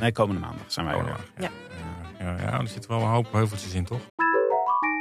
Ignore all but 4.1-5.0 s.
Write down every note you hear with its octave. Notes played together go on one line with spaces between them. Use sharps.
E4 B5 E6 G#6 A6 E7
G4 A4 B4 C#5
E5 F#5 A#5
B5 C#6 D6
D#4 G#5 A#6 D7